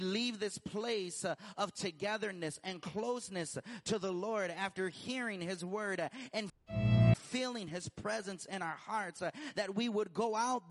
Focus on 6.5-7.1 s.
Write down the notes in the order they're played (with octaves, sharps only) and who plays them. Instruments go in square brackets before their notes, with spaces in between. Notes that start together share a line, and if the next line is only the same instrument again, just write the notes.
[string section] A#1 G#2 F3 E5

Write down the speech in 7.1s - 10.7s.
feeling His presence in our hearts, uh, that we would go out